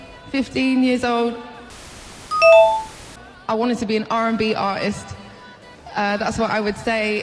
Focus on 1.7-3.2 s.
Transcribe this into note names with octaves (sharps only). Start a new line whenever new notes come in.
D#6
E5
A5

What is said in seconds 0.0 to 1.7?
15 years old,